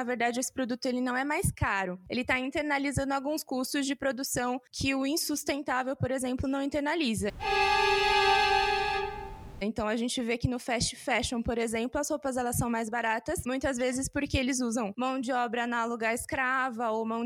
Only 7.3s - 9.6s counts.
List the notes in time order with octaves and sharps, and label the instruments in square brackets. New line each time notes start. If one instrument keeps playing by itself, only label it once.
[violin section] G4 G#4 A5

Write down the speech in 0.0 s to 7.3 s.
verdade esse produto ele não é mais caro, ele está internalizando alguns custos de produção que o insustentável, por exemplo, não internaliza.